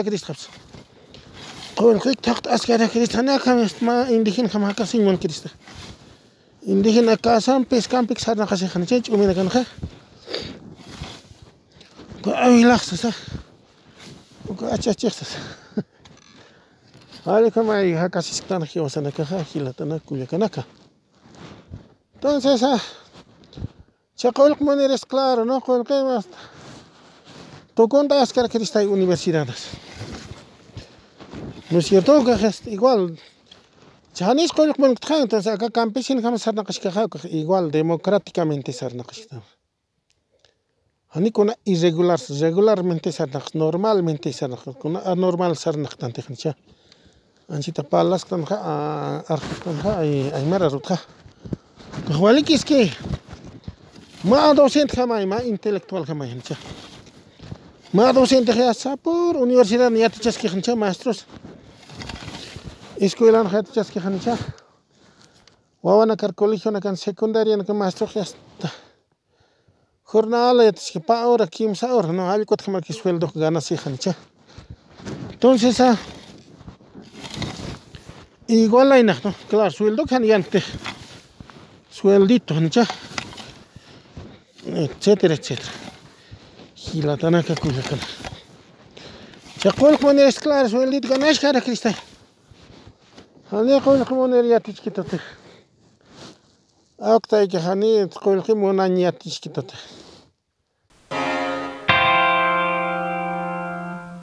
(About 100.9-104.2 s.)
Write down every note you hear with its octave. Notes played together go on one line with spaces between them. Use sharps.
F2 C#3
F3 E4 F4 G4 C5